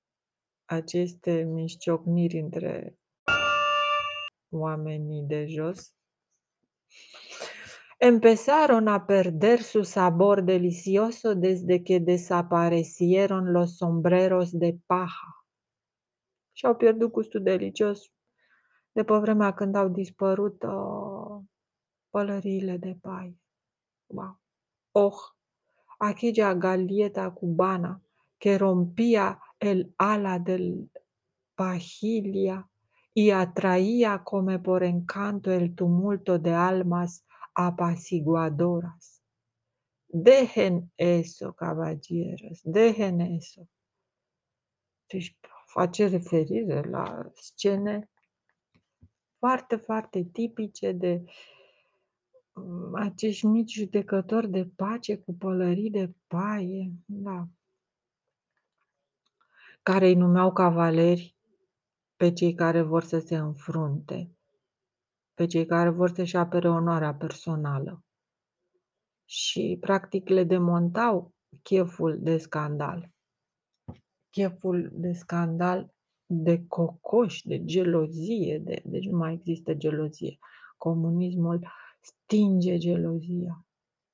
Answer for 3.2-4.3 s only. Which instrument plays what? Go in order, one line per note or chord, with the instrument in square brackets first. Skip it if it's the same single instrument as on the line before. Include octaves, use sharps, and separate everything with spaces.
[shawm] D5 [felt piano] F6 [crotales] E7 F7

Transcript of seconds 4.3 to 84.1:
oamenii de jos, empezaron a perder su sabor delicioso desde que desaparecieron los sombreros de paja. Și-au pierdut gustul delicios de pe vremea când au dispărut uh, pălăriile de paie. Wow. Oh, aquella galieta cubana que rompía el ala del pajilla y atraía come por encanto el tumulto de almas apaciguadoras. Dejen eso, caballeros, dejen eso. Deci face referire la scene foarte, foarte tipice de mm, acești mici judecători de pace cu pălării de paie, da, care îi numeau cavaleri pe cei care vor să se înfrunte, pe cei care vor să-și apere onoarea personală și practic le demontau cheful de scandal. Cheful de scandal de cocoș, de gelozie, de, deci nu mai există gelozie. Comunismul stinge gelozia.